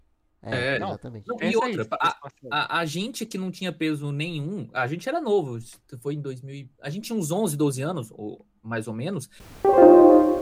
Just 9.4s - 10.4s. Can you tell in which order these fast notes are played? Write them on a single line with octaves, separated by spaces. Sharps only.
G4 C#5 C5 F4 D#4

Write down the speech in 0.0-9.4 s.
É, É, não. exatamente. Não, e outra, a, a, a gente que não tinha peso nenhum, a gente era novo, foi em 2000, e- a gente tinha uns 11, 12 anos, ou mais ou menos,